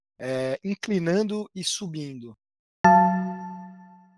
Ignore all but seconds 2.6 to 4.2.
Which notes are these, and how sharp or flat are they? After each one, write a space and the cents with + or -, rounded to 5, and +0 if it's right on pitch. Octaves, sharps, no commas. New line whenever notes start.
F#3 +0 F5 -25 A5 +0